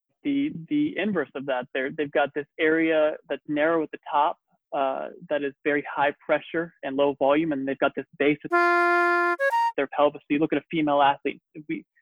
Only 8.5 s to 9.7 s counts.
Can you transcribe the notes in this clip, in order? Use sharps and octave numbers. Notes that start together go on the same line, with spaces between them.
F4
C#5
A#5